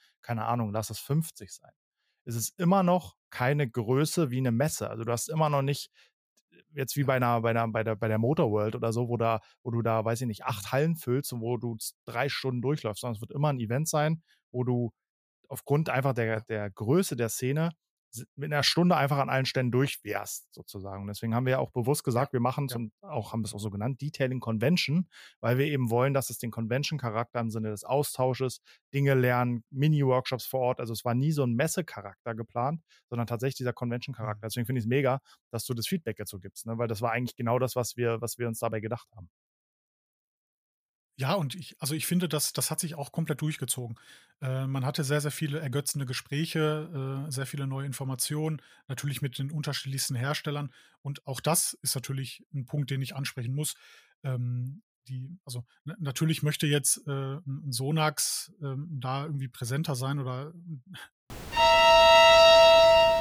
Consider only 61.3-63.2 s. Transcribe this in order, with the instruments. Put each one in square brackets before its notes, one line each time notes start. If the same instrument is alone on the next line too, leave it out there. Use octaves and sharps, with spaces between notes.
[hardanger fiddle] E5 A#5